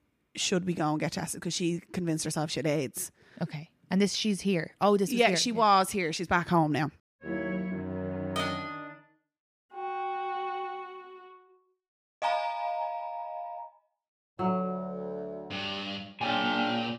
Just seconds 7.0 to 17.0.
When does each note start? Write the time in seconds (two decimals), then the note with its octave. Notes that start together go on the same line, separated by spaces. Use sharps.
7.23 D#2 F#3 E4 C#5
7.71 F#2 D#3
8.36 D4 D#5
9.74 F#4 G5
12.22 D#5 F5 G#5 A#5 B5
14.39 D2 F#3
15.51 G2
16.21 A#2 C#3 D4 D5 G5 G#5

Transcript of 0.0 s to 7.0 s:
should we go and get tested because she convinced herself she had aids. Okay, and this she's here. Oh, this is yeah here. she was here. She's back home now